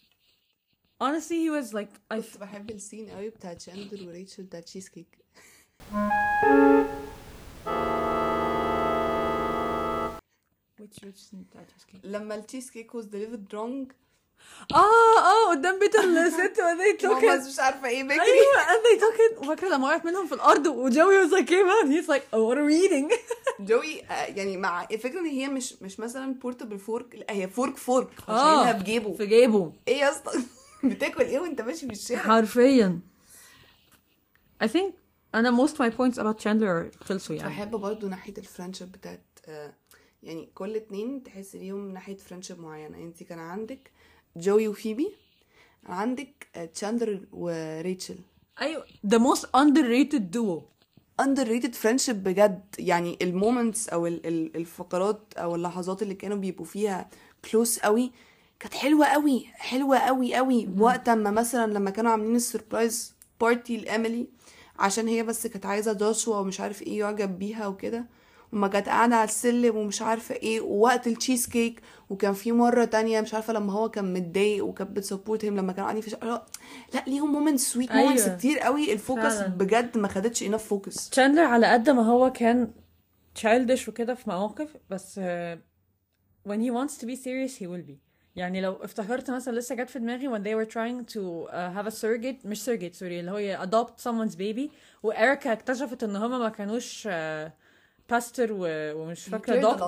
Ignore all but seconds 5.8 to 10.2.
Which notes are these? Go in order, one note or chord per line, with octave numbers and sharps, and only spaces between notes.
G#3
G#5
C#4 G#4 A4
D#2 E3 F3 G#4 A4 E5